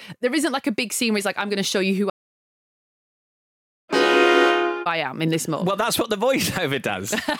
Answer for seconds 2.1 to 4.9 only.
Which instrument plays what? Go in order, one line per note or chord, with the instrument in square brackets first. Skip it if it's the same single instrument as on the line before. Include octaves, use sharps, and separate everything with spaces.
[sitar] G#3 [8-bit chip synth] C#4 F#4 B4 [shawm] D#4 [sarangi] F4